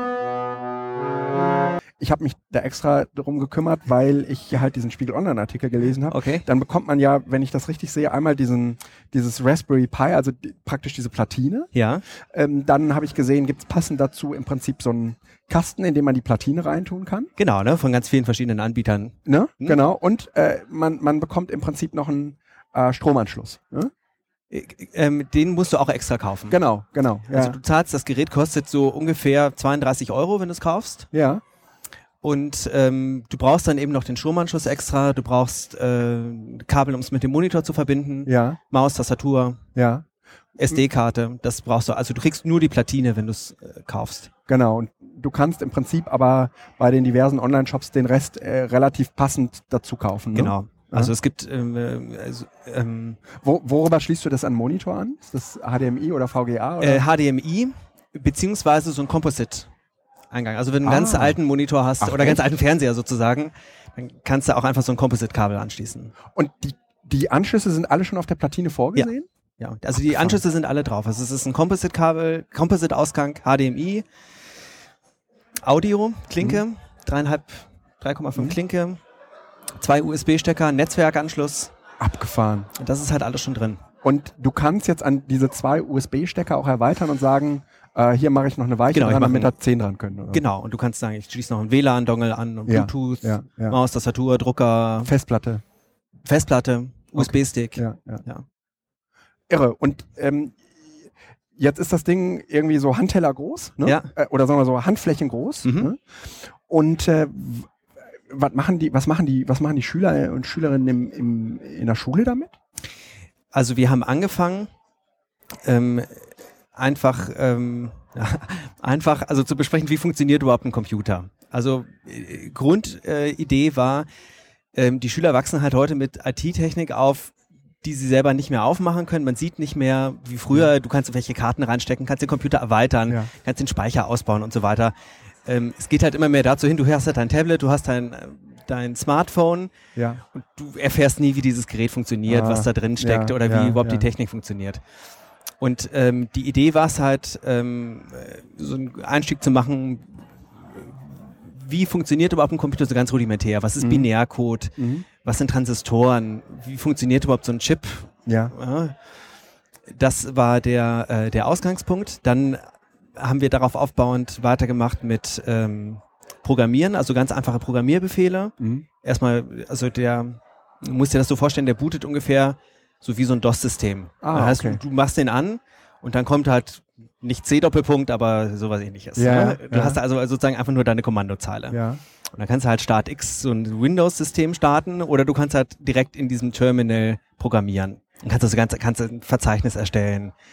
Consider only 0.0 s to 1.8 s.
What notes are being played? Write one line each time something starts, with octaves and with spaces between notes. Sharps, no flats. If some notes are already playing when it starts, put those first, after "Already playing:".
Already playing: B3
B2
B2
C#3
F3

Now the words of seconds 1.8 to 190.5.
ich habe mich da extra darum gekümmert, weil ich halt diesen Spiegel Online-Artikel gelesen habe. Okay. Dann bekommt man ja, wenn ich das richtig sehe, einmal diesen dieses Raspberry Pi, also die, praktisch diese Platine. Ja. Ähm, dann habe ich gesehen, gibt es passend dazu im Prinzip so einen Kasten, in dem man die Platine reintun kann. Genau, ne? Von ganz vielen verschiedenen Anbietern. Ne? Hm? Genau. Und äh, man, man bekommt im Prinzip noch einen äh, Stromanschluss. Ne? Äh, ähm, den musst du auch extra kaufen. Genau, genau. Ja. Also du zahlst, das Gerät kostet so ungefähr 32 Euro, wenn du es kaufst. Ja. Und ähm, du brauchst dann eben noch den Stromanschluss extra, du brauchst äh, Kabel, um es mit dem Monitor zu verbinden, ja. Maus, Tastatur, ja. SD-Karte, das brauchst du. Also du kriegst nur die Platine, wenn du es äh, kaufst. Genau, und du kannst im Prinzip aber bei den diversen Online-Shops den Rest äh, relativ passend dazu kaufen. Ne? Genau. Also es gibt ähm, äh, also, ähm, Wo, worüber schließt du das an Monitor an? Ist das HDMI oder VGA? Oder? Äh, HDMI beziehungsweise so ein Composite Eingang. Also wenn du einen ah. ganz alten Monitor hast Ach, oder ganz alten Fernseher sozusagen, dann kannst du auch einfach so ein Composite-Kabel anschließen. Und die, die Anschlüsse sind alle schon auf der Platine vorgesehen? Ja, ja. also Ach, die Anschlüsse sind alle drauf. Also es ist ein Composite-Kabel, Composite-Ausgang, HDMI, Audio, Klinke, mhm. dreieinhalb, 3,5 mhm. Klinke, zwei USB-Stecker, Netzwerkanschluss. Abgefahren. Das ist halt alles schon drin. Und du kannst jetzt an diese zwei USB-Stecker auch erweitern und sagen, äh, hier mache ich noch eine Weiche genau, dran, damit da 10 dran können. Oder? Genau, und du kannst sagen, ich schließe noch einen WLAN-Dongle an und Bluetooth, ja, ja. Maus, Tastatur, Drucker. Festplatte. Festplatte, USB-Stick. Ja, ja. ja. Irre. Und ähm, jetzt ist das Ding irgendwie so Handteller groß, ne? Ja. Äh, oder sagen wir so Handflächen groß. Mhm. Ne? Und äh, was machen die, was machen die, was machen die Schüler und Schülerinnen im, im, in der Schule damit? Also wir haben angefangen, ähm, einfach, ähm, einfach, also zu besprechen, wie funktioniert überhaupt ein Computer. Also äh, Grundidee äh, war, ähm, die Schüler wachsen halt heute mit IT-Technik auf, die sie selber nicht mehr aufmachen können. Man sieht nicht mehr wie früher, du kannst welche Karten reinstecken, kannst den Computer erweitern, ja. kannst den Speicher ausbauen und so weiter. Ähm, es geht halt immer mehr dazu hin, du hast halt dein Tablet, du hast dein dein Smartphone Ja. und du erfährst nie, wie dieses Gerät funktioniert, Ah, was da drin steckt ja, oder wie ja, überhaupt die Technik funktioniert. Und ähm, die Idee war es halt, ähm, äh, so einen Einstieg zu machen, wie funktioniert überhaupt ein Computer so ganz rudimentär? Was ist Mhm. Binärcode? Mhm. Was sind Transistoren? Wie funktioniert überhaupt so ein Chip? Ja. Ja, das war der, äh, der Ausgangspunkt. Dann haben wir darauf aufbauend weitergemacht mit ähm, Programmieren, also ganz einfache Programmierbefehle. Mhm. Erstmal, also der, du musst dir das so vorstellen, der bootet ungefähr so wie so ein DOS-System. Ah, das heißt, okay. du, du machst den an und dann kommt halt nicht C-Doppelpunkt, aber sowas ähnliches. Ja, ne? Du ja. hast also sozusagen einfach nur deine Kommandozeile. Ja. Und dann kannst du halt Start X so ein Windows-System starten oder du kannst halt direkt in diesem Terminal programmieren. Kannst also ganz, kannst ein Verzeichnis erstellen,